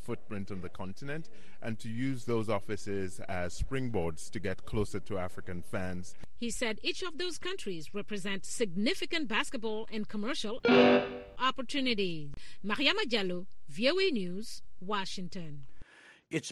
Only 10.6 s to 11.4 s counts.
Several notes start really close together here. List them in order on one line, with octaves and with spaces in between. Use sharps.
A#4 B3 G4 B4 D5